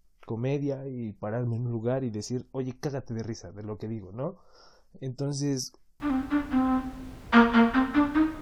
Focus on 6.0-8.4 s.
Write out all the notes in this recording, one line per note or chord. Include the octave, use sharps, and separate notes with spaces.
D4
C4
D4
C4
A#3
A#3
C4
D4
D#4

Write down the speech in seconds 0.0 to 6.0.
comedia y pararme en un lugar y decir, oye, cágate de risa de lo que digo, ¿no? Entonces,